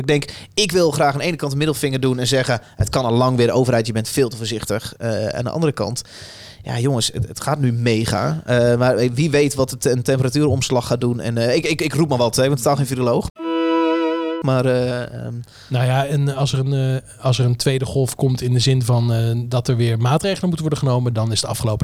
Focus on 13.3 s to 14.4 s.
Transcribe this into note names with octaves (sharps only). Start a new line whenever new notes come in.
E4 B4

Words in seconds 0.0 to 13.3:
Ik denk, ik wil graag aan de ene kant een middelvinger doen en zeggen: het kan al lang weer, overheid, je bent veel te voorzichtig. Eh, aan de andere kant. Ja, jongens, het, het gaat nu mega. Eh, maar wie weet wat het een temperatuuromslag gaat doen. En eh, ik, ik, ik roep maar wat, hè. ik ben totaal geen viroloog.